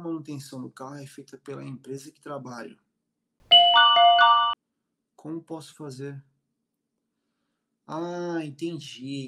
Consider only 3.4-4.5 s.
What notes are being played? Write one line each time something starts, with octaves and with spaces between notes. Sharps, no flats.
F5 F#7
A#5 D6 F#6
F5
A#5 D6 F#6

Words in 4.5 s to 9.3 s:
Como posso fazer? Ah, entendi,